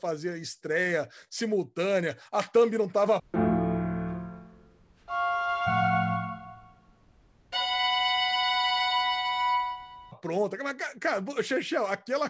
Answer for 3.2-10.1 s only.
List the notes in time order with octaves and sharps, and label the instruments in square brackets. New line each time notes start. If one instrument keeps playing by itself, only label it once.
[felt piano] D2 A2 F3
[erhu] F5 [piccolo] C#6
[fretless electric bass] A2 F3 A3 [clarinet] F#5
[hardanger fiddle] F#5 B5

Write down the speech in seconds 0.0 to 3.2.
fazer estreia simultânea, a thumb não tava